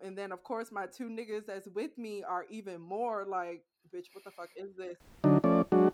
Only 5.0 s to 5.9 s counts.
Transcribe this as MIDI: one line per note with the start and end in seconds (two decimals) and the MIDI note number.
5.24 5.38 50
5.24 5.38 54
5.24 5.38 62
5.24 5.38 63
5.44 5.62 53
5.44 5.62 57
5.44 5.62 61
5.44 5.62 74
5.72 5.88 54
5.72 5.88 56
5.72 5.88 62
5.72 5.88 66